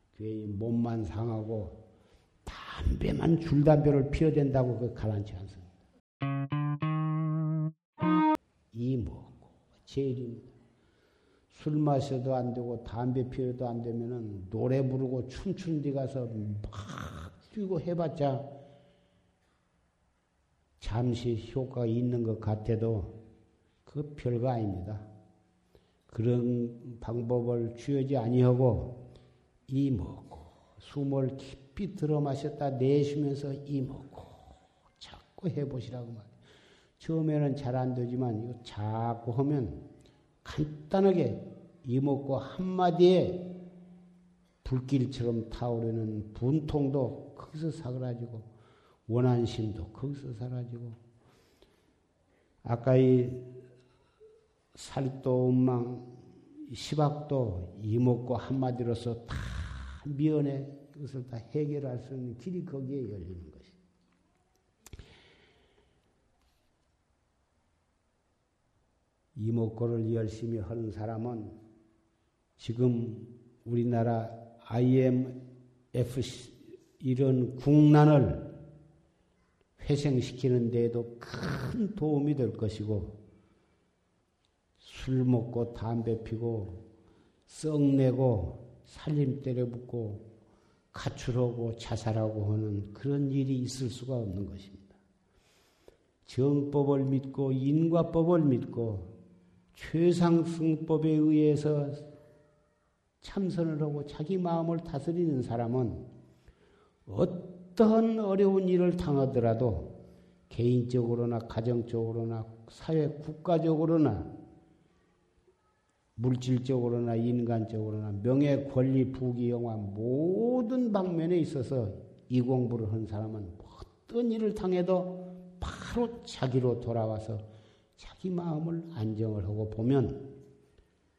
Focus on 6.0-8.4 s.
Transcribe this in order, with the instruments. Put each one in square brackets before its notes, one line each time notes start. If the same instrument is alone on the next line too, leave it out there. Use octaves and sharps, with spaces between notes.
[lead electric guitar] C#3
D3
D#3
[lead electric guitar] F3 [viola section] D#4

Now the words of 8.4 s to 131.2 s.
이 먹고 제일입니다. 술 마셔도 안 되고 담배 피워도 안 되면은 노래 부르고 춤추는 데 가서 막 뛰고 해봤자 잠시 효과가 있는 것 같아도 그 별거 아닙니다. 그런 방법을 취하지 아니하고 이 먹고 숨을 깊이 들어 마셨다 내쉬면서 이 먹고 자꾸 해보시라고 말이에요. 처음에는 잘 안 되지만 이거 자꾸 하면 간단하게 이먹고 한마디에 불길처럼 타오르는 분통도 거기서 사그라지고 원한심도 거기서 사라지고 아까 이 살도 음망 시박도 이먹고 한마디로서 다 미연에 그것을 다 해결할 수 있는 길이 거기에 열리는 것이. 이목구를 열심히 하는 사람은 지금 우리나라 IMF 이런 국난을 회생시키는 데에도 큰 도움이 될 것이고 술 먹고 담배 피고 썩내고 살림 때려붓고 가출하고 자살하고 하는 그런 일이 있을 수가 없는 것입니다. 정법을 믿고 인과법을 믿고 최상승법에 의해서 참선을 하고 자기 마음을 다스리는 사람은 어떤 어려운 일을 당하더라도 개인적으로나 가정적으로나 사회 국가적으로나 물질적으로나 인간적으로나 명예, 권리, 부귀, 영화 모든 방면에 있어서 이 공부를 한 사람은 어떤 일을 당해도 바로 자기로 돌아와서 자기 마음을 안정을 하고 보면